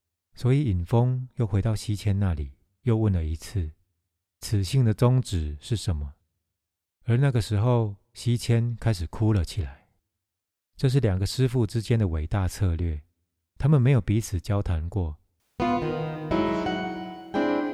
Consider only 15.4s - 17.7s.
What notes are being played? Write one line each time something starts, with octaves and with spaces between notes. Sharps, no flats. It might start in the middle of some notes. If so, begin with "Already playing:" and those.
B3 F4
D#3
F#3 G#3 D#4 E4
F#5
C4 D4 E4 G#4 G5